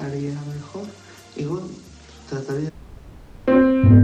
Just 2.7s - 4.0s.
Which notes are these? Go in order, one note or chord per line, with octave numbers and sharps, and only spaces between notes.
C4
G#2 B3